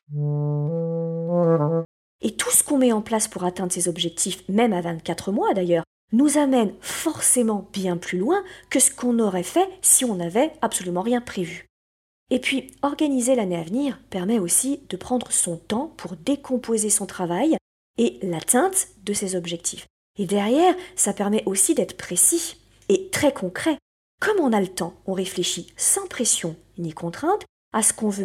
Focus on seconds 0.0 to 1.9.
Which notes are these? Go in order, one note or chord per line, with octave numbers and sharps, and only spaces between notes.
D3
E3
F3
E3
D3
E3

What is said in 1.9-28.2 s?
Et tout ce qu'on met en place pour atteindre ces objectifs, même à 24 mois d'ailleurs, nous amène forcément bien plus loin que ce qu'on aurait fait si on n'avait absolument rien prévu. Et puis, organiser l'année à venir permet aussi de prendre son temps pour décomposer son travail et l'atteinte de ses objectifs. Et derrière, ça permet aussi d'être précis et très concret. Comme on a le temps, on réfléchit sans pression ni contrainte à ce qu'on veut